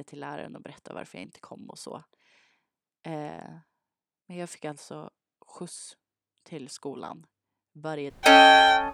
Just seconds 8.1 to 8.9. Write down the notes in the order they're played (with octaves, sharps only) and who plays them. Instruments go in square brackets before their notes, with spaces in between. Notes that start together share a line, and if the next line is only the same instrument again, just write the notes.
[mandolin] C#4 A4 D#5 [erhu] G5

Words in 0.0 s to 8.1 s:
till läraren och berättade varför jag inte kom och så. Eh, men jag fick alltså skjuts till skolan varje